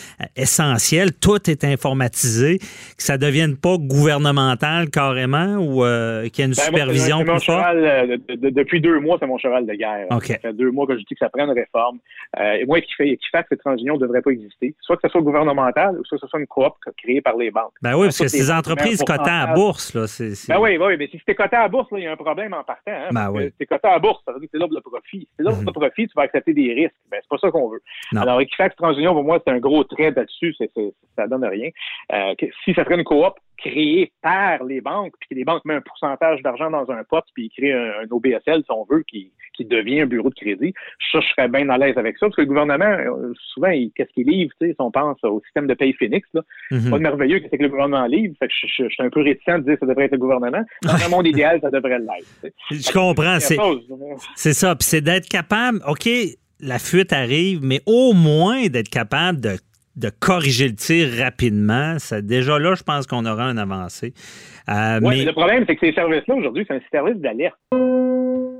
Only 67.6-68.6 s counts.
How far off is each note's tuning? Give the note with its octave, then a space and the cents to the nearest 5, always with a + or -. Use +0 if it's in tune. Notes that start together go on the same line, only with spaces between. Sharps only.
B3 +40 C5 -40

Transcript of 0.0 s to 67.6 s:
euh, essentiel, tout est informatisé, que ça ne devienne pas gouvernemental carrément ou euh, qu'il y ait une ben, supervision plus forte? depuis deux mois, c'est mon cheval de guerre. Ça fait deux mois que je dis que ça prenne une réforme. et moi, qui fait, qui fait que cette transition ne devrait pas exister. Soit que ce soit gouvernemental, ou soit que ce soit une coop créée par les banques. Ben oui, parce que ces entreprises cotées à bourse, là, c'est. Ben oui, oui, mais si c'était coté à bourse, il y a un problème en partant. Hein, ben oui. C'est coté à bourse, ça veut dire que c'est l'offre de profit. Si c'est l'offre de mhm. profit, tu vas accepter des risques. Ben, c'est pas ça qu'on veut. Alors, Equifax TransUnion, pour moi, c'est un gros trait là-dessus, ça donne rien. Euh, si ça serait une coop, créé par les banques, puis que les banques mettent un pourcentage d'argent dans un pot, puis ils créent un, OBSL, si on veut, qui, qui devient un bureau de crédit. Ça, je serais bien à l'aise avec ça, parce que le gouvernement, euh, souvent, qu'est-ce qu'il livre, tu sais, si on pense au système de paye Phoenix, là, c'est mhm. pas merveilleux que c'est que le gouvernement livre, fait que je, suis un peu réticent de dire que ça devrait être le gouvernement. Dans un monde idéal, ça devrait l'être. Je comprends, c'est ça, puis c'est d'être capable, OK, la fuite arrive, mais au moins d'être capable de de corriger le tir rapidement. Ça, déjà là, je pense qu'on aura un avancé. Euh, mais... Le problème, c'est que ces services-là, aujourd'hui, c'est un service d'alerte.